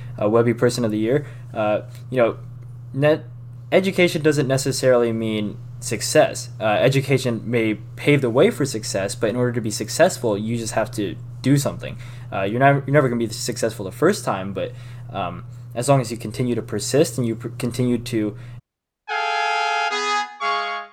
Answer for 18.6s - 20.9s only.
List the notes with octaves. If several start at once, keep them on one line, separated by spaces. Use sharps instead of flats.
G#4 A4 F5 G5 G#5
B3 G#4
G#3 G#4 F5 C#6